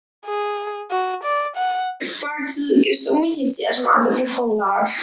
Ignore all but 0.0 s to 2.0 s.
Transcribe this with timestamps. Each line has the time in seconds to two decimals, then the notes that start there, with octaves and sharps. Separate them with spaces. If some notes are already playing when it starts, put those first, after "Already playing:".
0.26 G#4
0.91 F#4
1.24 D5
1.56 F#5